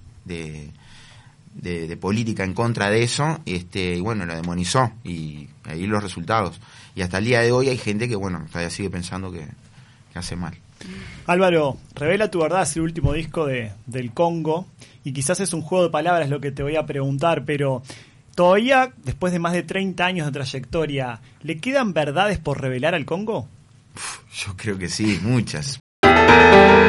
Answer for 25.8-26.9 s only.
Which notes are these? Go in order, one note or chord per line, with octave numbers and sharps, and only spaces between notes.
E2 G4
A4
E2 A#4
A4
G3 G4
A#4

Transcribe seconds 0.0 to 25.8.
de, de, política en contra de eso, este, y bueno, lo demonizó y ahí los resultados. Y hasta el día de hoy hay gente que, bueno, todavía sigue pensando que, que hace mal. Álvaro, Revela tu verdad es el último disco de, del Congo y quizás es un juego de palabras lo que te voy a preguntar, pero todavía, después de más de 30 años de trayectoria, ¿le quedan verdades por revelar al Congo? Yo creo que sí, muchas,